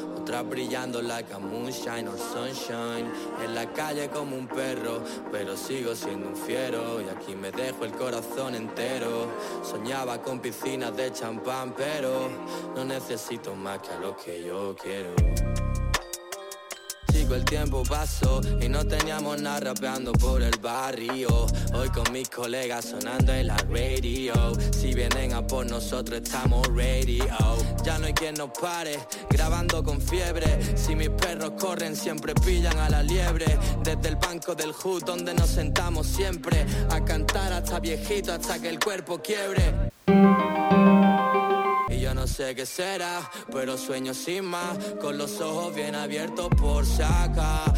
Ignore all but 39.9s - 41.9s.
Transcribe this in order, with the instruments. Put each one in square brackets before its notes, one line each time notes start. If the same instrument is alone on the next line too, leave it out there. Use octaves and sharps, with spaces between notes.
[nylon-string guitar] G3 [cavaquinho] G4
[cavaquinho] C5
D#4
G4
[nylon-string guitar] G3 [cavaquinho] C5
[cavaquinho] D#4
G4
C5
G4
G4
C6